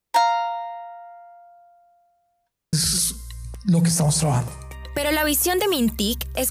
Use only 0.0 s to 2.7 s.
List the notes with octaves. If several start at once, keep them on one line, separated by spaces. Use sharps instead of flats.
F5 A#5